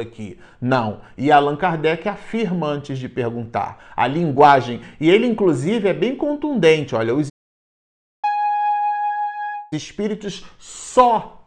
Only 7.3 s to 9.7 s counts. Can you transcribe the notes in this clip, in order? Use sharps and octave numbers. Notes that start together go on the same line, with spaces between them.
G#5